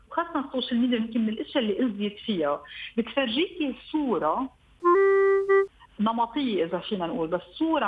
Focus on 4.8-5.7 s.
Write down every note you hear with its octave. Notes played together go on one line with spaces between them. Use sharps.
F4
G4
G4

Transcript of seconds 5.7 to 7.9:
نمطية إذا فينا نقول بس صورة